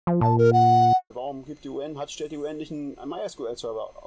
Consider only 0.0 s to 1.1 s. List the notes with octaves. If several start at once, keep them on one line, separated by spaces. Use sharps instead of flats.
F3
A#2 A5
A#4
F#5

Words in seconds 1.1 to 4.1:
warum gibt die UN, hat, stellt die UN nicht einen MySQL-Server